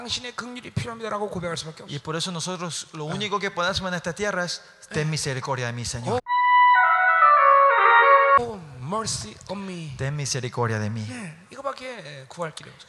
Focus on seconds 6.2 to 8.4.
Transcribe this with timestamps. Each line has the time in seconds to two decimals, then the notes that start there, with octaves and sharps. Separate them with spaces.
6.28 B5
6.75 F#5
6.83 E5
6.90 F#5
7.07 E5
7.22 D5
7.38 C#5
7.70 A#4
7.78 G4
7.86 A#4
8.02 C#5
8.17 C#5